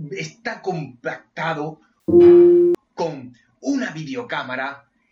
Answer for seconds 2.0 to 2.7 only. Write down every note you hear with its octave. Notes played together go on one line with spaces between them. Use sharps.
F3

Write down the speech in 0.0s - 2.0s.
está compactado